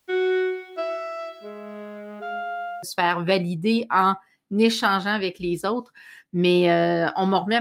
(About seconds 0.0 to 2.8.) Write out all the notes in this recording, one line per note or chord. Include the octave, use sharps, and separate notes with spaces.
F#4
E5
G#3
F5